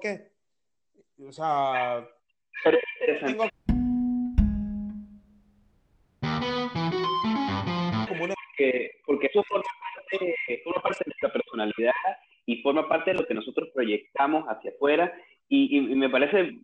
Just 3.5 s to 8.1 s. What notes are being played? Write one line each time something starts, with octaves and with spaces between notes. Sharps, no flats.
B3
G#3
D#2
B3
E3
F#4
C6
A3
C#4
G2
F3
A2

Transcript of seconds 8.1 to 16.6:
como una... porque eso forma parte, forma parte de nuestra personalidad y forma parte de lo que nosotros proyectamos hacia afuera y, me parece